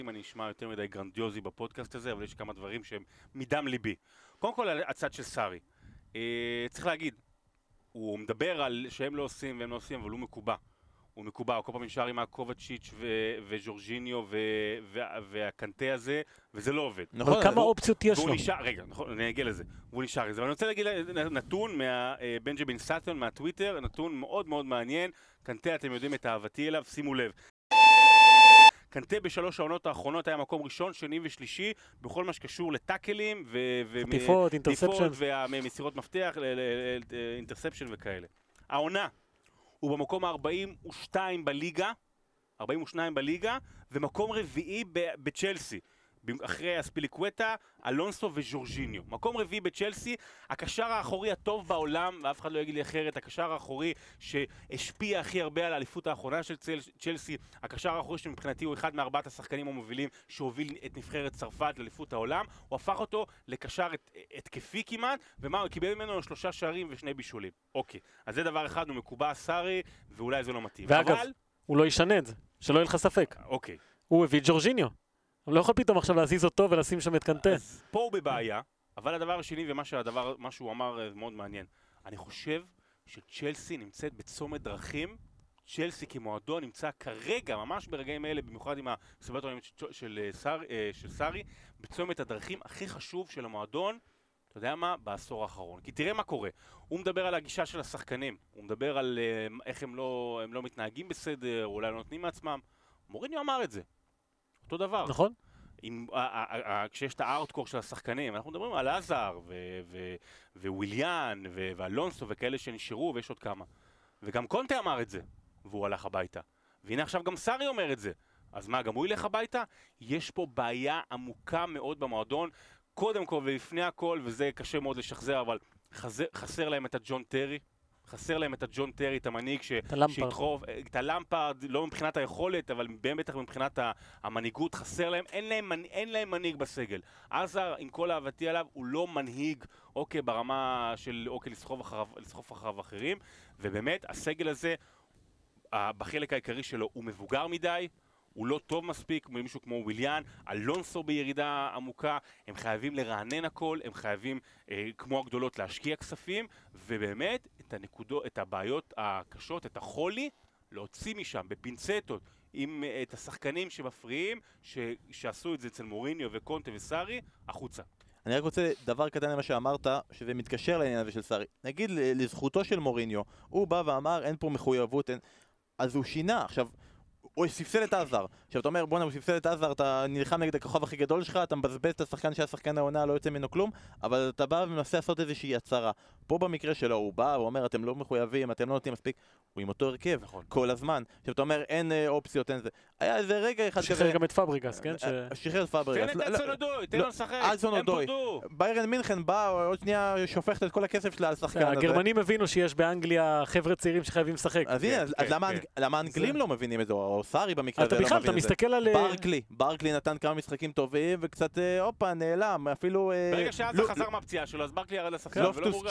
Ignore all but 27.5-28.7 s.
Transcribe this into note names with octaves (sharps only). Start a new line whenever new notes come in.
A5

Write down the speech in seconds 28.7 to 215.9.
קנטה בשלוש העונות האחרונות היה מקום ראשון, שני ושלישי, בכל מה שקשור לטאקלים חטיפות, interception. ומסירות מפתח, אינטרספשן וכאלה. העונה, הוא במקום ה-42 בליגה, 42 בליגה, ומקום רביעי בצ'לסי. אחרי אספיליקווטה, אלונסו וז'ורג'יניו. מקום רביעי בצ'לסי, הקשר האחורי הטוב בעולם, ואף אחד לא יגיד לי אחרת, הקשר האחורי שהשפיע הכי הרבה על האליפות האחרונה של צל, צ'לסי, הקשר האחורי שמבחינתי הוא אחד מארבעת השחקנים המובילים שהוביל את נבחרת צרפת לאליפות העולם, הוא הפך אותו לקשר הת- התקפי כמעט, ומה, הוא קיבל ממנו שלושה שערים ושני בישולים. אוקיי, אז זה דבר אחד, הוא מקובע סארי, ואולי זה לא מתאים. ואגב, אבל, הוא לא ישנה את זה, שלא יהיה לך ספק. אוקיי. הוא הביא את ג'ורג'יניו. הוא לא יכול פתאום עכשיו להזיז אותו ולשים שם את קנטה. אז פה הוא בבעיה, אבל הדבר השני, ומה שהדבר, מה שהוא אמר אה, מאוד מעניין, אני חושב שצ'לסי נמצאת בצומת דרכים, צ'לסי כמועדון נמצא כרגע, ממש ברגעים אלה, במיוחד עם המסיבת העולמית של, של, אה, סאר- אה, של סארי, בצומת הדרכים הכי חשוב של המועדון, אתה יודע מה? בעשור האחרון. כי תראה מה קורה. הוא מדבר על הגישה של השחקנים, הוא מדבר על אה, איך הם לא, הם לא מתנהגים בסדר, אולי לא נותנים מעצמם. מוריניו אמר את זה. אותו דבר. נכון? עם, ה- ה- ה- כשיש את הארטקור של השחקנים, אנחנו מדברים על עזר וויליאן ואלונסו וכאלה שנשארו ויש עוד כמה. וגם קונטה אמר את זה, והוא הלך הביתה. והנה עכשיו גם סארי אומר את זה. אז מה, גם הוא ילך הביתה? יש פה בעיה עמוקה מאוד במועדון. קודם כל ולפני הכל, וזה קשה מאוד לשחזר, אבל חסר, חסר להם את הג'ון טרי. חסר להם את הג'ון טרי, את המנהיג ש... שידחוף, את הלמפרד, לא מבחינת היכולת, אבל בטח מבחינת המנהיגות, חסר להם, אין להם, אין להם מנהיג בסגל. עזר, עם כל אהבתי עליו, הוא לא מנהיג, אוקיי, ברמה של, אוקיי, לסחוב אחריו, לסחוף אחריו אחרים, ובאמת, הסגל הזה, בחלק העיקרי שלו הוא מבוגר מדי, הוא לא טוב מספיק, מישהו כמו וויליאן, אלונסו בירידה עמוקה, הם חייבים לרענן הכל, הם חייבים, אה, כמו הגדולות, להשקיע כספים, ובאמת, את הנקודות, את הבעיות הקשות, את החולי, להוציא משם בפינצטות, עם אה, את השחקנים שמפריעים, ש, שעשו את זה אצל מוריניו וקונטה וסארי, החוצה. אני רק רוצה דבר קטן למה שאמרת, שזה מתקשר לעניין הזה של סארי. נגיד לזכותו של מוריניו, הוא בא ואמר אין פה מחויבות, אין... אז הוא שינה. עכשיו, הוא ספסל את הזאר. עכשיו אתה אומר בואנה הוא ספסל את הזאר, אתה נלחם נגד הכוכב הכי גדול שלך, אתה מבזבז את השחקן שהיה שחקן העונה, לא יוצא ממנו כלום, אבל אתה בא ומנסה לעשות איזושהי הצהרה. פה במקרה שלו הוא בא, הוא אומר אתם לא מחויבים, אתם לא נותנים מספיק, הוא עם אותו הרכב, נכון. כל הזמן. עכשיו אתה אומר אין אה, אופציות, אין זה. היה איזה רגע אחד שחרר גם את פאברגס, כן? ש- אה, שחרר את פאברגס. תן לא- את לא- הדסון אודוי, תן לא, לו לשחק. אמפדו. ביירן מינכן בא, עוד שנייה שופכת את כל הכסף שלה על השחקן הזה. הגרמנים הבינו שיש באנגליה חבר'ה צעירים שחייבים לשחק. אז הנה, אז- אז למה. האנג- למה האנגלים לא מבינים את זה, או סארי במקרה אתה הזה לא בכלל, אתה מבין את זה. מסתכל על... אה, ברקלי, ברקלי נתן כמה משחקים טובים, וקצת, אה, הופה, נעלם, אפילו... אה, ברגע שעזה חזר מהפציעה שלו, אז ברקלי ירד לשחקן, ולא לופטוס מורגש.